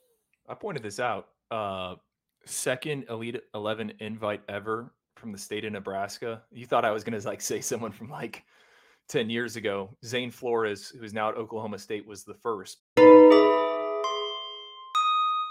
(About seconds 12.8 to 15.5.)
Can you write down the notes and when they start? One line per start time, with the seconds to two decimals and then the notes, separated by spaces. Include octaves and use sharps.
12.97 D#4 B4
13.30 G#4 E5 D6
14.04 C6
14.95 D#6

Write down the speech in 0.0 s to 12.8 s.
I pointed this out. Uh, second Elite 11 invite ever from the state of Nebraska. You thought I was going to like say someone from like 10 years ago. Zane Flores, who's now at Oklahoma State, was the first.